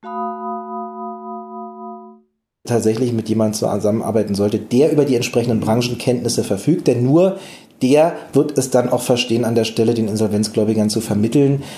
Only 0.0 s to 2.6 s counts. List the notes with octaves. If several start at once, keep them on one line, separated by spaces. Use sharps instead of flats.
A3 F#4 F5 B5 D#6